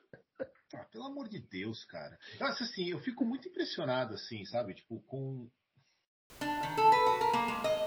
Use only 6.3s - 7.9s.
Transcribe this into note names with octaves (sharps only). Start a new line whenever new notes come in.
D4
D#3
A4
B4
F#4
A#4
A#3
G#3
D#5